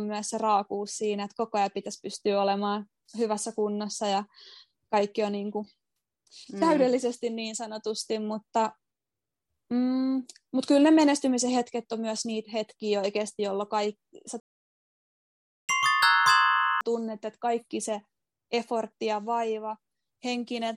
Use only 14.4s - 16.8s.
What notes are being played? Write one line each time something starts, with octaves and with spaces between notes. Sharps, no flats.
C6 C#6 C7 F7
C#6 D#6 A6
A#5 E6 F#6 G#6 G7
C6 D#6 G#6 A6 E7 F#7